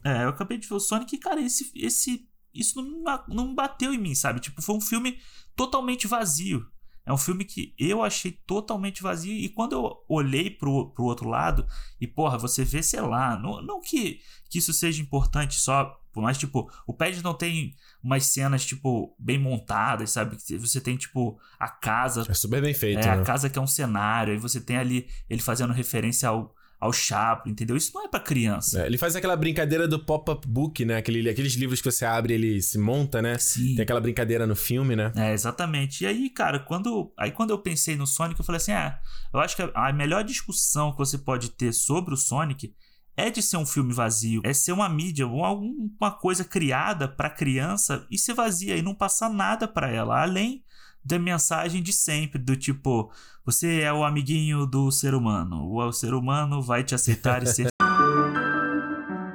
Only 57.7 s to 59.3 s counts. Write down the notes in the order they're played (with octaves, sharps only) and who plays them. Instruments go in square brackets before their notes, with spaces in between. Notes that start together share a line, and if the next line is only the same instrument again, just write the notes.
[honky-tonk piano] F#3 D6 F#6
D3
D4
B3 E6 G6
D4
D4
D4
F#3